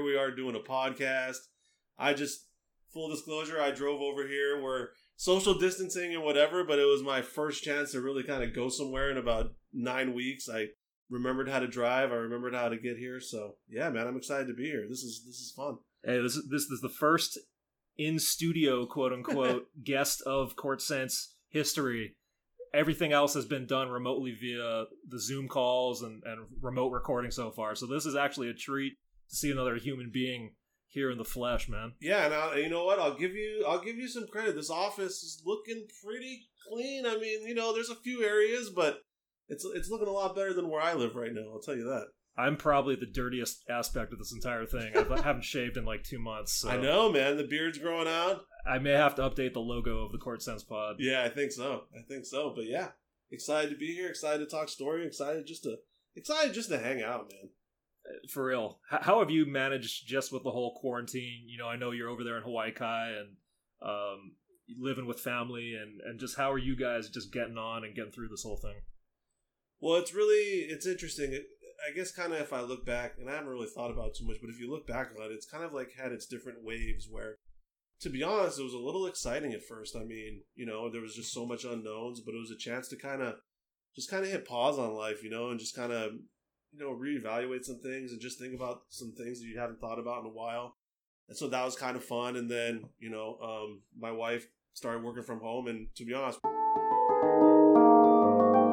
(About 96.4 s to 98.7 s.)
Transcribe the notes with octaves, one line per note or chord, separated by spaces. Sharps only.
A4
A4
B4
G#4
D#3
D#4
A#3
D6
G#2
F#4
G5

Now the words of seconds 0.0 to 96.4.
We are doing a podcast. I just full disclosure, I drove over here. We're social distancing and whatever, but it was my first chance to really kind of go somewhere in about nine weeks. I remembered how to drive. I remembered how to get here. So yeah, man, I'm excited to be here. This is this is fun. Hey, this is this is the first in studio quote unquote guest of Court Sense history. Everything else has been done remotely via the Zoom calls and, and remote recording so far. So this is actually a treat to see another human being here in the flesh, man. Yeah, and I, you know what? I'll give you I'll give you some credit. This office is looking pretty clean. I mean, you know, there's a few areas, but it's it's looking a lot better than where I live right now. I'll tell you that. I'm probably the dirtiest aspect of this entire thing. I haven't shaved in like two months. So I know, man. The beard's growing out. I may have to update the logo of the Court Sense Pod. Yeah, I think so. I think so. But yeah, excited to be here. Excited to talk story. Excited just to excited just to hang out, man. For real. How have you managed just with the whole quarantine? You know, I know you're over there in Hawaii Kai and um, living with family, and, and just how are you guys just getting on and getting through this whole thing? Well, it's really it's interesting. It, I guess kind of if I look back, and I haven't really thought about it too much, but if you look back on it, it's kind of like had its different waves. Where, to be honest, it was a little exciting at first. I mean, you know, there was just so much unknowns, but it was a chance to kind of just kind of hit pause on life, you know, and just kind of you know reevaluate some things and just think about some things that you haven't thought about in a while. And so that was kind of fun. And then you know, um, my wife started working from home, and to be honest,